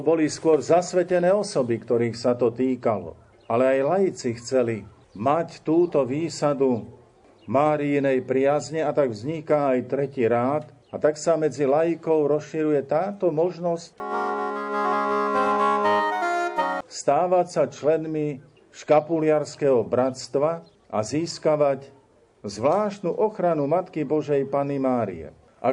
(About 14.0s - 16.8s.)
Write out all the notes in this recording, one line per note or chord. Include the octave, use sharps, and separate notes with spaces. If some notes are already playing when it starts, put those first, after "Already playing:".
Already playing: G#3 C#4 F#4
A#3 A#4
F#4
G#4
G#4
F#4
G#4
G#4
C4 C5
C#4 C#5
D#4 D#5
F#5
F4 F5
F#3 C#4 D#4 F#4 D#5